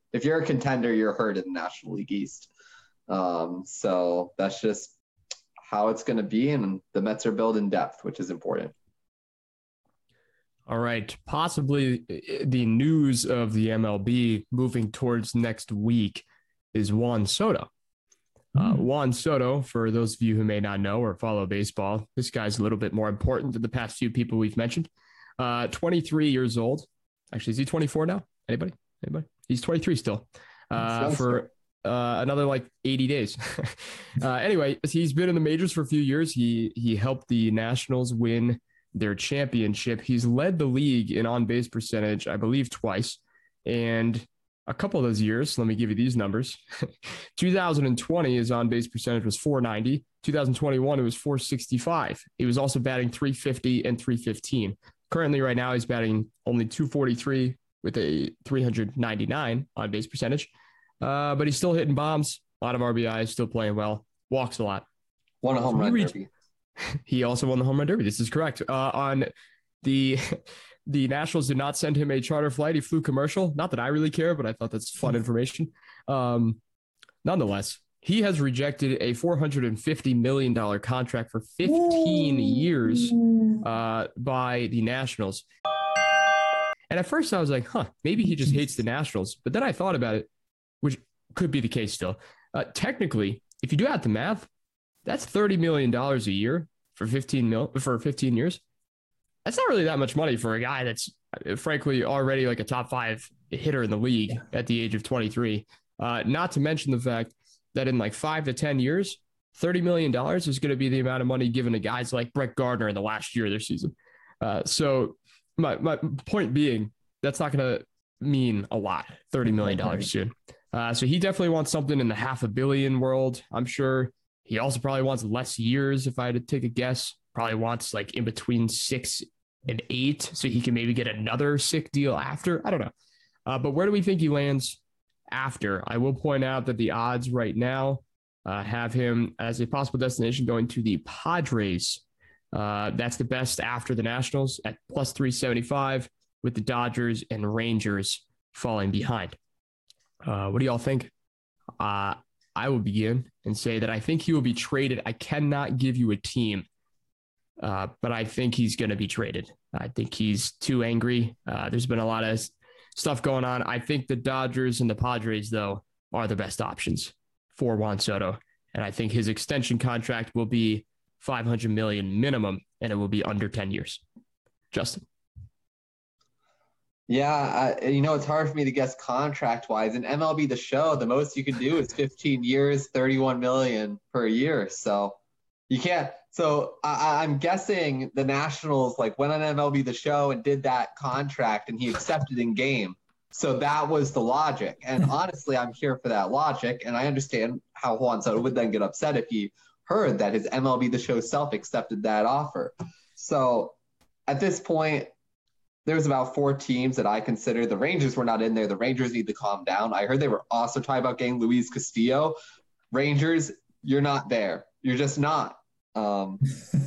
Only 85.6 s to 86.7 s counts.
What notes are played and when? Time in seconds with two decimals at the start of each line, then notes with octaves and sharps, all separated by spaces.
85.65 D#5 G5 D6
85.96 G6 C7 F7
86.27 D6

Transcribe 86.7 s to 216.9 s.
And at first I was like, huh, maybe he just hates the Nationals. But then I thought about it, which could be the case still. Uh, technically, if you do out the math, that's $30 million a year for 15 mil for 15 years. That's not really that much money for a guy that's uh, frankly already like a top five hitter in the league at the age of 23. Uh, not to mention the fact that in like five to 10 years, $30 million is going to be the amount of money given to guys like Brett Gardner in the last year of their season. Uh, so my, my point being, that's not going to mean a lot, $30 million soon. Uh, so he definitely wants something in the half a billion world. I'm sure he also probably wants less years. If I had to take a guess, probably wants like in between six and eight, so he can maybe get another sick deal after. I don't know. Uh, but where do we think he lands after? I will point out that the odds right now uh, have him as a possible destination going to the Padres. Uh, that's the best after the Nationals at plus 375, with the Dodgers and Rangers falling behind. Uh, what do y'all think? Uh, I will begin and say that I think he will be traded. I cannot give you a team, uh, but I think he's going to be traded. I think he's too angry. Uh, there's been a lot of stuff going on. I think the Dodgers and the Padres, though, are the best options for Juan Soto, and I think his extension contract will be 500 million minimum, and it will be under 10 years. Justin. Yeah, I, you know, it's hard for me to guess contract wise. In MLB The Show, the most you can do is 15 years, 31 million per year. So you can't. So I, I'm guessing the Nationals like went on MLB The Show and did that contract, and he accepted in game. So that was the logic. And honestly, I'm here for that logic, and I understand how Juan Soto would then get upset if he heard that his MLB The Show self accepted that offer. So at this point, there's about four teams that I consider the Rangers were not in there. The Rangers need to calm down. I heard they were also talking about getting Luis Castillo. Rangers, you're not there. You're just not. Um,